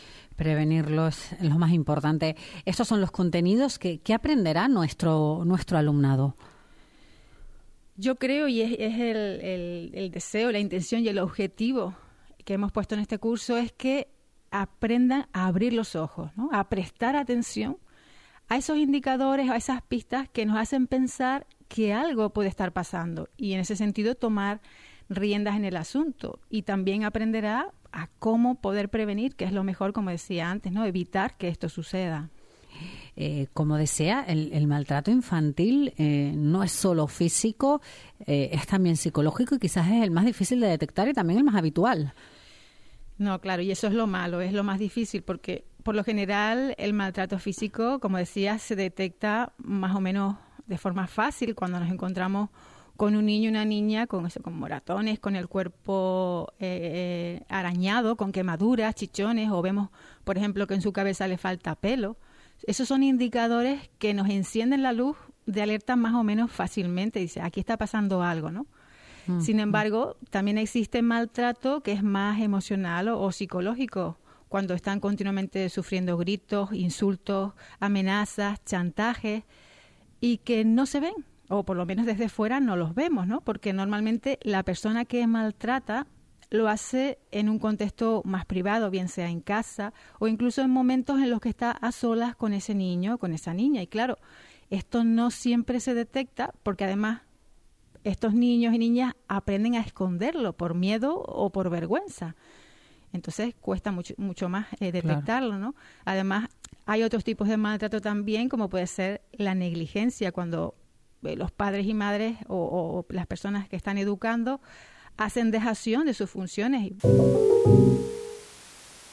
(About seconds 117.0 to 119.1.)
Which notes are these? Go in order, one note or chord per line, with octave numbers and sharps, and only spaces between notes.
C2 B2 G3 B4 C#5
B4 C#5
G4 A4
G#4 A#4
C2 B2 G3 G#4 A#4